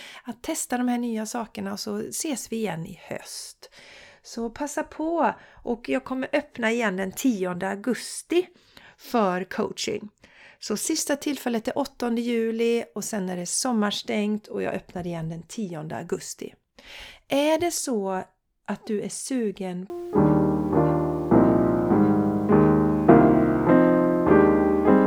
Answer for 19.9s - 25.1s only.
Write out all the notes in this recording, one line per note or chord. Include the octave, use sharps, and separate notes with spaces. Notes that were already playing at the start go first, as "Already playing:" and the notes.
Already playing: F4
D#2 D#3 G3 D4 G#4
D#2 D#3 A#3 D4 F4
C2 A#2 F3 C4 D#4
G#2 D#3 G3
D#2 D#3 G#3
C2 C3 D#3 A#3 F4
F3 C4 D#4
D#2 D#3 G#3 D4 G4
G3 C4 D#4 G#4